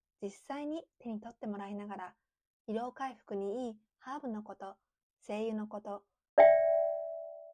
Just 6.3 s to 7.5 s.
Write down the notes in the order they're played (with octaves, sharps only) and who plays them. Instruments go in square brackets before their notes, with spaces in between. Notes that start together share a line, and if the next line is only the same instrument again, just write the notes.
[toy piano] D5 E5 G5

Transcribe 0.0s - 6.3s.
実際に手に取ってもらいながら疲労回復にいいハーブのこと、精油のこと、